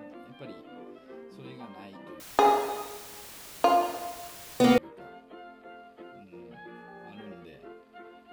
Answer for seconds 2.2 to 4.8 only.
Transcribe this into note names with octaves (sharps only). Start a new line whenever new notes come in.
G#4
F4
A#3 B3